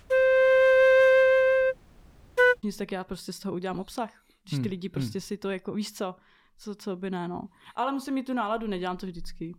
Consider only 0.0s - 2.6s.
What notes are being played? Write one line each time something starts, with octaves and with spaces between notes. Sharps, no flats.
C5
B4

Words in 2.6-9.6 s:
nic, tak já prostě z toho udělám obsah. Když ty mm, lidi prostě mm. si to jako, víš co, co, co by ne, no. Ale musím mít tu náladu, nedělám to vždycky.